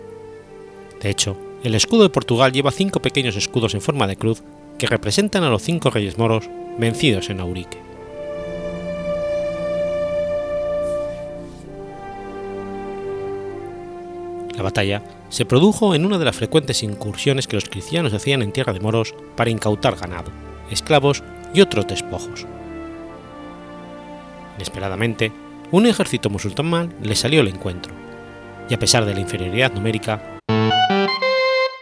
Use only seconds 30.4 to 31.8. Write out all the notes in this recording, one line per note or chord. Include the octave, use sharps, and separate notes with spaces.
A2
F#5
G3
C6
C5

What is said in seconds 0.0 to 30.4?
De hecho, el escudo de Portugal lleva cinco pequeños escudos en forma de cruz que representan a los cinco reyes moros vencidos en Aurique. La batalla se produjo en una de las frecuentes incursiones que los cristianos hacían en tierra de moros para incautar ganado, esclavos y otros despojos. Inesperadamente, un ejército musulmán le salió al encuentro, y a pesar de la inferioridad numérica,